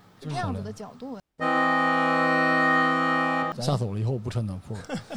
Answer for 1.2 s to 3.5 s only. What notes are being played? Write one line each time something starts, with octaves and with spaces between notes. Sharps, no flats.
E3 C4 D#5